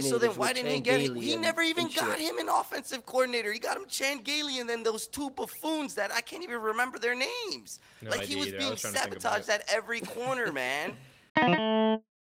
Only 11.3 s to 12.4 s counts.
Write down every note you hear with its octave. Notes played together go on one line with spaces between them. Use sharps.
D#4
B3
F3
D#4
A3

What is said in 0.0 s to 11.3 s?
Okay, so then why didn't he Chan get it? Gailey He and- never even got shit. him an offensive coordinator. He got him Chan Gailey and then those two buffoons that I can't even remember their names. No like he was either. Being was trying to think about sabotaged at every corner, man.